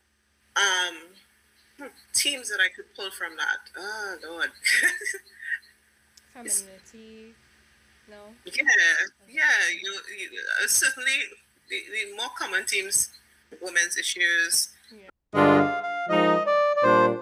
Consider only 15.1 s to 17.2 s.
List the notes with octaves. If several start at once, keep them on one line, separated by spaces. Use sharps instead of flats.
G2 D3 G#3 D4 F4 D#5
D#5
F5
F5
F3 G#3 D#4 A#4 D#5
D5
D5
A#2 G3 D4 C5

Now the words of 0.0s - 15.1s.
um, themes that I could pull from that. Oh Lord, Femininity? No. yeah, yeah. You, you uh, certainly the, the more common themes: women's issues, Yeah.